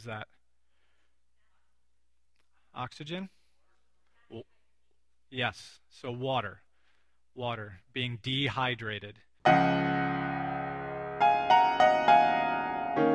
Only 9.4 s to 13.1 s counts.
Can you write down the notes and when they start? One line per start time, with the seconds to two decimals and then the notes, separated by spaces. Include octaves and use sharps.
9.45 C#2 C#3 F3 D#5 F#5
11.21 F5 G#5
11.50 F#5 A#5
11.80 D#5 F#5
12.08 F5 G#5
12.96 D#3 A#3 C#4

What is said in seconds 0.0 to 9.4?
that? Oxygen? Well, yes. So, water. Water. Being dehydrated.